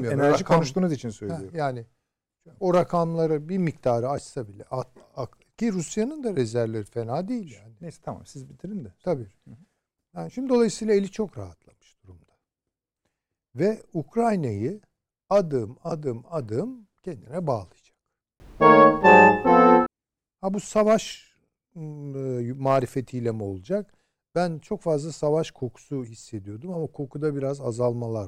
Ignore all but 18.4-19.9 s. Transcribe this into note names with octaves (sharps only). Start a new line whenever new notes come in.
D#3 A3 A#3 A#4 C#5
G#2 F#3 G3 G#4 C5 A5
F3 B3 C4 F4 A4